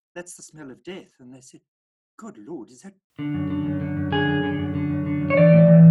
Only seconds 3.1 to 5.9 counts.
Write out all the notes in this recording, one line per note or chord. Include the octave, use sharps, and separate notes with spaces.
D3
F#2
D3
F#2
D3
F#2
D3 G#4
F#2
D3
F#2
D3
F#2
D3
F#2
C#5
E3 D5
A2
E3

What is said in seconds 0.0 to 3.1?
That's the smell of death. And they said, Good Lord, is that